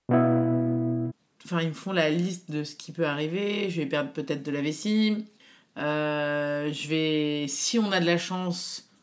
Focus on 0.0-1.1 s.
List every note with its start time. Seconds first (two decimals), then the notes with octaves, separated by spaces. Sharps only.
0.09 B2 B3 E4